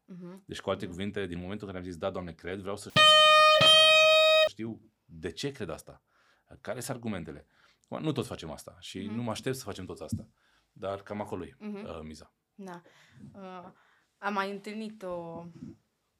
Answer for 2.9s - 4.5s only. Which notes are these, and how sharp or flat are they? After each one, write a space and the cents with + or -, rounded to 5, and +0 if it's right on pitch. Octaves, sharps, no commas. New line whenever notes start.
D#5 -15
D#5 +20